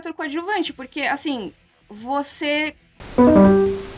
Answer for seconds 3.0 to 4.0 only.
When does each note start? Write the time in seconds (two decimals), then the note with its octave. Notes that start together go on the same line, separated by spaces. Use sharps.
3.18 B3
3.27 D#4
3.35 G3
3.44 G4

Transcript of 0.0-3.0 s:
ator coadjuvante, porque, assim, você